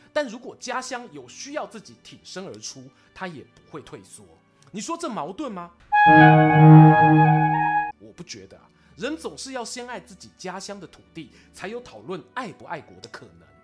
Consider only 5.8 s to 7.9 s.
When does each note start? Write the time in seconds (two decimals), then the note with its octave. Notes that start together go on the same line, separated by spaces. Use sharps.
5.92 G#5
6.06 D#3
6.21 F#5
6.50 D#3 G#5
7.25 F#5
7.37 G#5
7.54 A#5
7.58 G#5